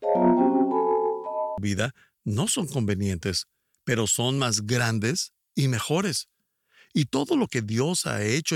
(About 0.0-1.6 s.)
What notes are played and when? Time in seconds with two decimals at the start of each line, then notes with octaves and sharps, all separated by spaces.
0.02 G#4 C5 C#5 D#5 F5 A5
0.15 F#3 B3 F4 E5 A#5
0.37 C4 C#4 F#4 G4 C5 G5
0.71 F#4 A4 G#5 A5 B5
1.24 D#5 A5 B5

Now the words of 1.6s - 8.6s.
vida no son convenientes, pero son más grandes y mejores. Y todo lo que Dios ha hecho